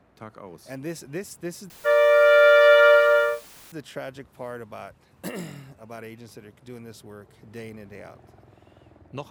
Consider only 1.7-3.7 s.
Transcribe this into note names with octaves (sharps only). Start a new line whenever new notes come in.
A#4 D5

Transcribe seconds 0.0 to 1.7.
Tag aus. And this, this, this is